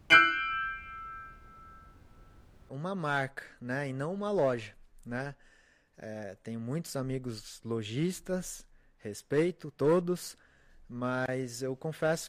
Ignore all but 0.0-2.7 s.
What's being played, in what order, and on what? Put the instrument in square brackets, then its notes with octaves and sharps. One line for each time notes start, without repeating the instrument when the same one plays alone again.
[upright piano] E6 F#6 G6 C7 D7 F#7